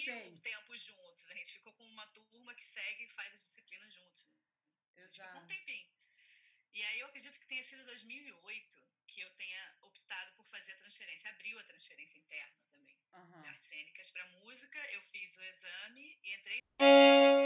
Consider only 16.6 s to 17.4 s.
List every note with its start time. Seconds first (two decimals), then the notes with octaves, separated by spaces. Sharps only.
16.80 C#4 F5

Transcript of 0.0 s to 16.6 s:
seguiu o tempo juntos. A gente ficou com uma turma que segue e faz as disciplinas juntos. Né? A gente ficou um tempinho. E aí eu acredito que tenha sido 2008 que eu tenha optado por fazer a transferência. Abriu a transferência interna também uhum. de artes cênicas para música. Eu fiz o exame e entrei.